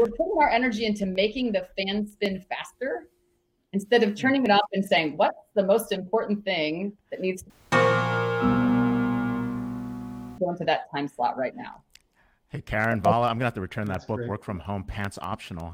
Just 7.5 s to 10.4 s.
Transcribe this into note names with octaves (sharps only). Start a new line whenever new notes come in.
A#2 F3 F#4
C2 B2 E6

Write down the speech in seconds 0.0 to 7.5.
we're putting our energy into making the fan spin faster instead of turning it up and saying, what's the most important thing that needs to